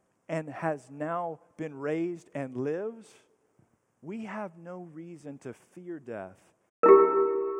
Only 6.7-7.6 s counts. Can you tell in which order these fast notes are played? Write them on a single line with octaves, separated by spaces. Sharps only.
A#4 E4 G4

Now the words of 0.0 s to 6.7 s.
and has now been raised and lives, we have no reason to fear death